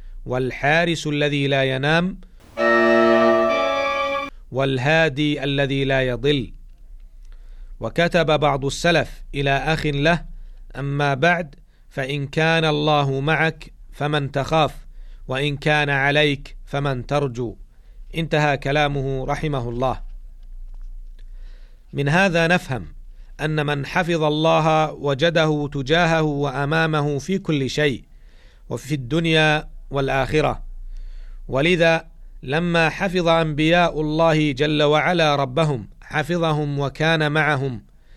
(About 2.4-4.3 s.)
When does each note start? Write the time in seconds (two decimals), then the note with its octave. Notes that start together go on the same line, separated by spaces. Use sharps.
2.58 A#2 D5 E5 E6 A#6
3.49 C#4 D6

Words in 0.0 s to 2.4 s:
والحارس الذي لا ينام